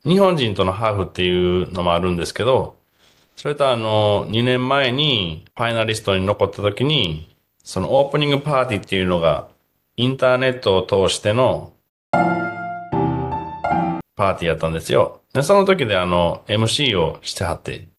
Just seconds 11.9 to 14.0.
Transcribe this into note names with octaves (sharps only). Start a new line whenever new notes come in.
A2 F3 F5
E2 C3 E3 A5
A5
F5
F2 E3 G5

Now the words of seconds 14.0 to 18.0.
パーティーやったんですよ。で、その時であの、MC をしてはって。